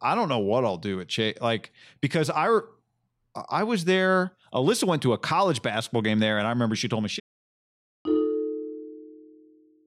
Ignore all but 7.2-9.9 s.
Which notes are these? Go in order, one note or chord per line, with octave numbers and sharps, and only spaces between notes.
D#4 F4 A4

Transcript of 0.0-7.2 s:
I don't know what I'll do at Chase, like because I I was there. Alyssa went to a college basketball game there, and I remember she told me she